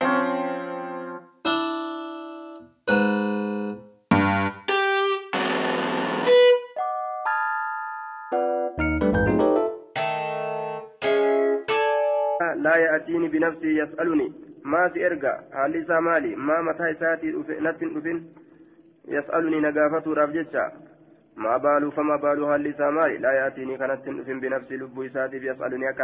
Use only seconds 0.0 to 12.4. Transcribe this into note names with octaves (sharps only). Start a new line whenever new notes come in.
F3 C4 C#4
D4 E4
G#2 B4
G2
G4
E2 F#3
B4
D#5 F#5 D6
A5 B5 D#6 F6 G#6 A6
C4 F4 B4 D5 F#5
D#2 D#4 F6 C#7
G3 A3 D4 G4 A4 B4
A1 F2 G#2 B4 G6
F#3 A3 C4 D#4 F4 G#4
D#4 G4 A4 B4 C#5
F4 A4 E5
D#3 A3
F3 G#3 C#4 E5
A4 D5 G#5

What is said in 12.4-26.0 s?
لا يأتيني بنفسي يسألني ما سيرجع هل مالي ما متى ساتي نتن يسألني نقافته رابجتشا ما بال فما بال هل مالي لا يأتيني كانت تنفن بنفسي لب إساتي يسألني أكا